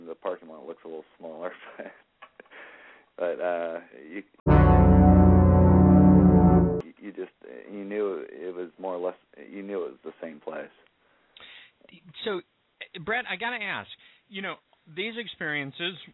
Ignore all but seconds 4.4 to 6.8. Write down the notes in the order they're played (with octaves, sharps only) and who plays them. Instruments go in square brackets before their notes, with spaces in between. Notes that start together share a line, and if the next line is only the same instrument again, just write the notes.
[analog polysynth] B1 F2 D3 F#3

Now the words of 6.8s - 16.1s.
you just you knew it was more or less you knew it was the same place. So, Brett, I got to ask, you know, these experiences,